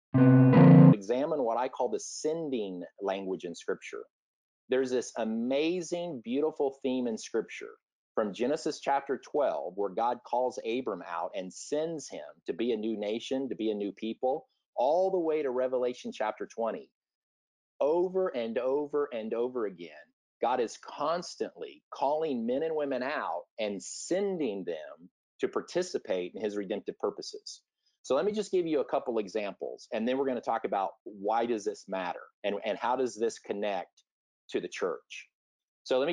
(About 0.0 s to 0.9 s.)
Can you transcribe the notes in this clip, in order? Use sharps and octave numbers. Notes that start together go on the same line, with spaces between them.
C3 B3
D3 F3 A#3 C4 B4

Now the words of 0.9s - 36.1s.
examine what I call the sending language in scripture. There's this amazing, beautiful theme in scripture from Genesis chapter 12, where God calls Abram out and sends him to be a new nation, to be a new people, all the way to Revelation chapter 20. Over and over and over again, God is constantly calling men and women out and sending them to participate in his redemptive purposes. So let me just give you a couple examples, and then we're going to talk about why does this matter and, and how does this connect to the church. So let me